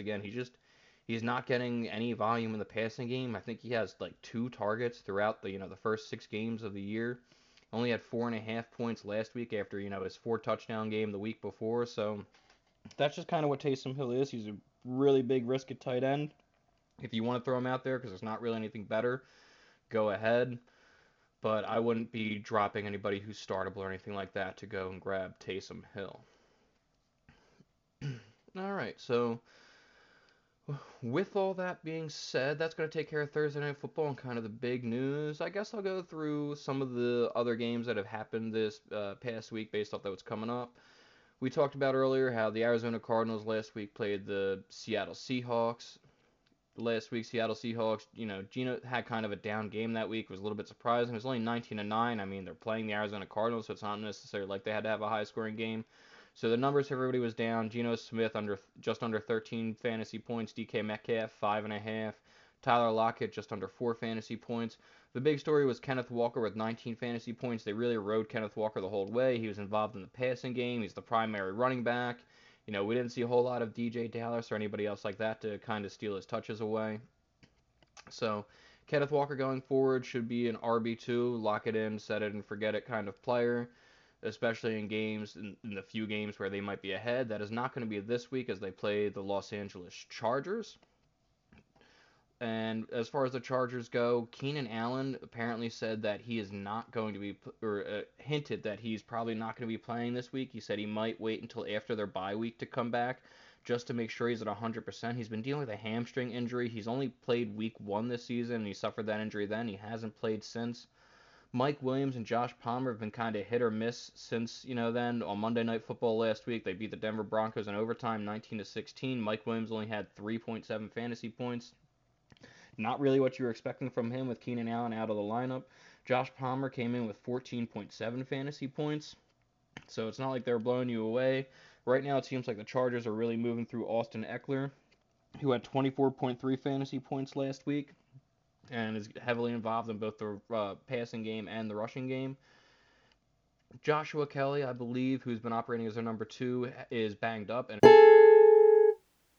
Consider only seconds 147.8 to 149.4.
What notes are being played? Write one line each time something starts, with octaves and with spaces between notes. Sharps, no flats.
G#4 A4